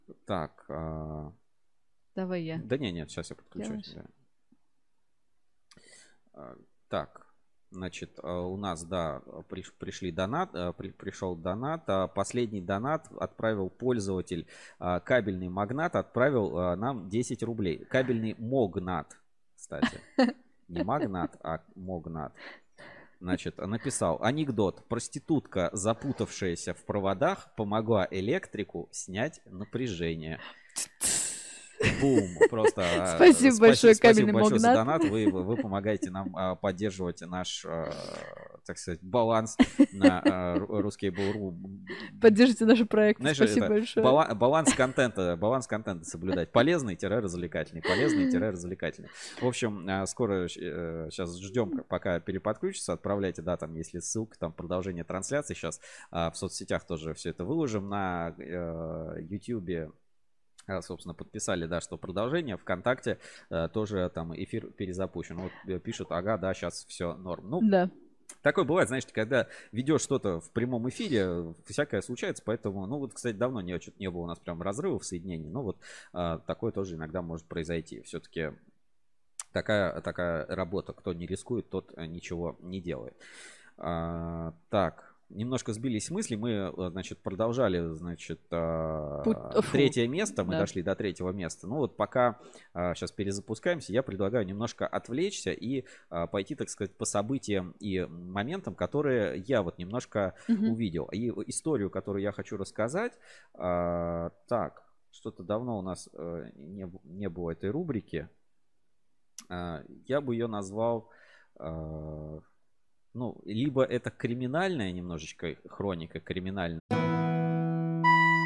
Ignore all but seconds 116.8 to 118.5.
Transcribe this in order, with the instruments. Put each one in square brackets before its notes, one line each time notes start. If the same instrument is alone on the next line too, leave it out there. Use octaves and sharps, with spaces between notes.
[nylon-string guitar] E3 B3
[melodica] B5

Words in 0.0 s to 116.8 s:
Так. А... Давай я. Да не, нет, сейчас я подключусь. Да. А, так. Значит, э, у нас, да, пришли донат, э, пришел донат. А последний донат отправил пользователь э, кабельный магнат, отправил нам 10 рублей. Кабельный могнат, кстати. Не магнат, а могнат. Значит, написал анекдот. Проститутка, запутавшаяся в проводах, помогла электрику снять напряжение. Бум! Просто спасибо большое, кабельный магнат. за донат. Вы, вы помогаете нам поддерживать наш, так сказать, баланс на русский Буру. Поддержите наши проекты. Спасибо большое. Баланс контента, баланс контента соблюдать. Полезный-развлекательный, полезный-развлекательный. В общем, скоро сейчас ждем, пока переподключится. Отправляйте, да, там, если ссылка, там, продолжение трансляции. Сейчас в соцсетях тоже все это выложим на YouTube а, собственно, подписали, да, что продолжение. ВКонтакте э, тоже там эфир перезапущен. Вот э, пишут, ага, да, сейчас все норм. Ну, да. Такое бывает, знаешь, когда ведешь что-то в прямом эфире, всякое случается, поэтому, ну вот, кстати, давно не, не было у нас прям разрывов соединений, но вот а, такое тоже иногда может произойти. Все-таки такая, такая работа, кто не рискует, тот э, ничего не делает. А, так, немножко сбились мысли. Мы, э, значит, продолжали, значит, э, Путь... третье место. Мы да. дошли до третьего места. Ну вот пока сейчас э, перезапускаемся, я предлагаю немножко отвлечься и пойти, так сказать, по событиям и моментам, которые я вот немножко угу. увидел. И историю, которую я хочу рассказать. Так, что-то давно у нас не, не было этой рубрики. Я бы ее назвал ну, либо это криминальная немножечко хроника, криминальная